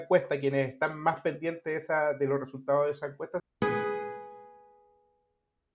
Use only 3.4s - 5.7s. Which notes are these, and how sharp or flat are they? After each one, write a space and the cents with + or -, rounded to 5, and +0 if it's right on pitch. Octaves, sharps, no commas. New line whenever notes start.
G#4 +0 B4 +0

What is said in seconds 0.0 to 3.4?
encuesta, quienes están más pendientes de los resultados de esa encuesta